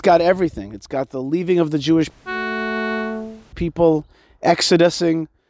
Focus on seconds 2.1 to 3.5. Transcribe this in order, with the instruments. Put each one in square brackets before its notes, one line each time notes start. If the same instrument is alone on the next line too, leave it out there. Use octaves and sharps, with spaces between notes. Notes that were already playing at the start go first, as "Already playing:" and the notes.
[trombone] A3 [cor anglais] F#4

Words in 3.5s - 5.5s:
people, exodusing,